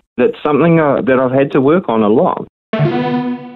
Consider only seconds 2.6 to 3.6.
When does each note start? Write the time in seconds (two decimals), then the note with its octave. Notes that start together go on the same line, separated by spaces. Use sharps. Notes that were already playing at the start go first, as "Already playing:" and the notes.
2.73 A3
2.79 D3
2.85 F4
2.91 B3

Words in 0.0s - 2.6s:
That's something uh, that I've had to work on a lot.